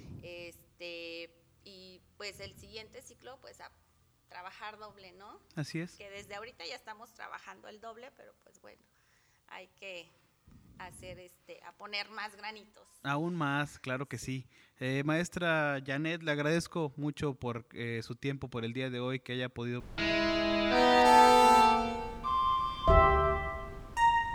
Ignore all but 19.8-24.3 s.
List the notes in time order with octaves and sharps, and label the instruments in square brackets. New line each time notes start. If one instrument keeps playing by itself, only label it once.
[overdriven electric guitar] G#3 [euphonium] E4
[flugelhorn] B3 [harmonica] D#4 [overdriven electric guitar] G4
[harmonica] A4
[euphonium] A#3
[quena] C6 [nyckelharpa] D6
[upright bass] D2 [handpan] G4 E5
[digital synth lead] A#5